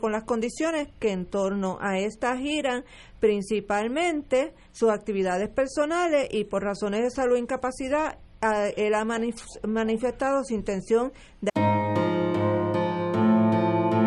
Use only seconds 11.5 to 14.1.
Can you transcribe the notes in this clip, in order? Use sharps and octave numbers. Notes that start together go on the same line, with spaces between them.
G#2 D#4
F3
G#2
F3
A2
F3
A2